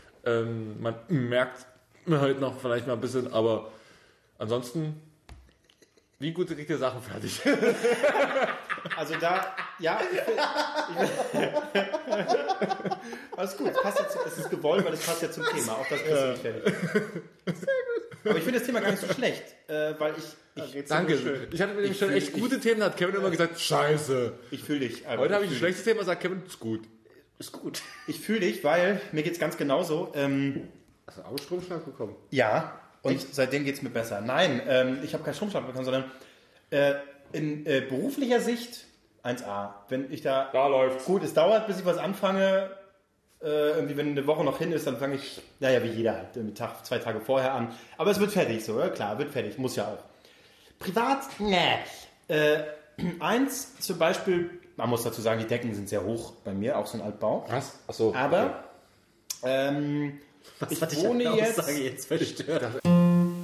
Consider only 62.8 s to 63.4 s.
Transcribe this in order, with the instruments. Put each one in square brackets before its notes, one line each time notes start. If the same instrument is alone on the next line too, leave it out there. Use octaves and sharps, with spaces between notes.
[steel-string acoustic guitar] F3